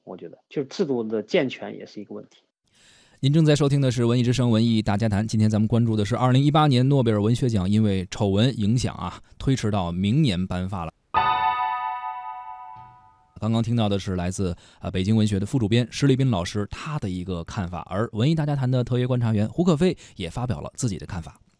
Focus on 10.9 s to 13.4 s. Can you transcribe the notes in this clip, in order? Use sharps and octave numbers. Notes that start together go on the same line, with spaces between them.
F#5 A5 B5 D#6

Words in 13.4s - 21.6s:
刚刚听到的是来自啊北京文学的副主编施立斌老师他的一个看法，而《文艺大家谈》的特约观察员胡可飞也发表了自己的看法。